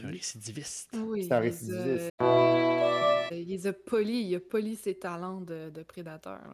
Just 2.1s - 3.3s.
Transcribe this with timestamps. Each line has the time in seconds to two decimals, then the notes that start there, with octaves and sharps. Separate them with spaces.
2.20 B2 E4
2.80 D5 E5